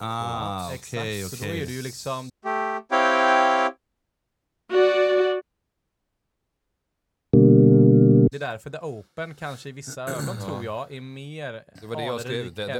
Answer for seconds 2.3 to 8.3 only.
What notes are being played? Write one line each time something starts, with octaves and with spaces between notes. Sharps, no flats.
A3 G4
C4 E4 G4 C#5 F5 G5
F#4 D5
B2 D3 G3 A#3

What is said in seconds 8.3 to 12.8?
det är därför The Open kanske i vissa ögon tror jag är mer det var det jag skrev. The, the